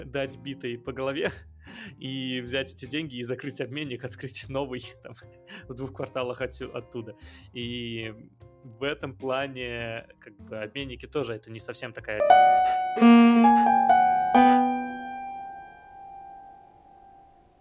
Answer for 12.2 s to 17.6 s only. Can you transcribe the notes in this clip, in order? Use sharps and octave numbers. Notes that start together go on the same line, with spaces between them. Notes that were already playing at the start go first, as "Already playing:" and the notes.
Already playing: D5 D#5
F#5
A#3
G#5
G5
F#5
B3 G5